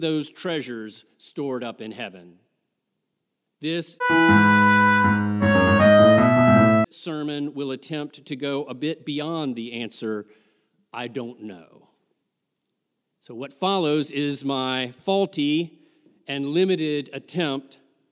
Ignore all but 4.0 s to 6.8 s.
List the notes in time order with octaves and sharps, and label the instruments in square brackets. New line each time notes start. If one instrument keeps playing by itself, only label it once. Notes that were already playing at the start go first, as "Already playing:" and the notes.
Already playing: [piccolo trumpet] B4
[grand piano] E3
G#2
G#2
[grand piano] G#2 [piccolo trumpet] C#5
[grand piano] F#2
G#2
[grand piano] G#2 [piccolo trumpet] D#5
[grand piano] A2
[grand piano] B2 [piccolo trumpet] E5
[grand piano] B2
G#2
A2